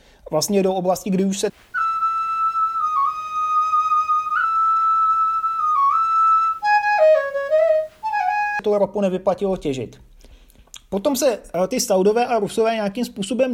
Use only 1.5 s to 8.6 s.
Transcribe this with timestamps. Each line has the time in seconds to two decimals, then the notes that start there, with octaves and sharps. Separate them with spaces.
1.74 F#6
1.78 E6
2.01 E6
2.80 D#6
2.96 C#6
3.06 D#6
4.29 D#6
4.36 F#6
4.41 E6
5.42 E6
5.59 D#6
5.76 C#6
5.93 E6
6.63 G#5
6.81 G#5
6.98 D#5
7.15 C#5
7.33 C#5
7.50 D#5
7.59 E5
7.67 D#5
8.03 A5
8.12 G#5
8.20 F#5
8.28 G#5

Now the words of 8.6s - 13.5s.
to ropu nevyplatilo těžit. Potom se ty Saudové a Rusové nějakým způsobem